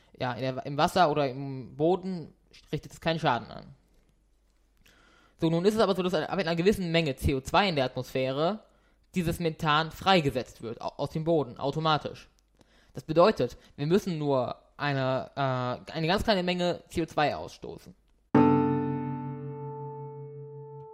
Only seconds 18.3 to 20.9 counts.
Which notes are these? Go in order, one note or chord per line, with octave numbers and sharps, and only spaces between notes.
G2 C#3 B3 A4 D#6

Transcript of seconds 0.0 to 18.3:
ja, in der, im Wasser oder im Boden richtet es keinen Schaden an. So, nun ist es aber so, dass ab einer gewissen Menge CO2 in der Atmosphäre dieses Methan freigesetzt wird aus dem Boden automatisch. Das bedeutet, wir müssen nur eine, äh, eine ganz kleine Menge CO2 ausstoßen.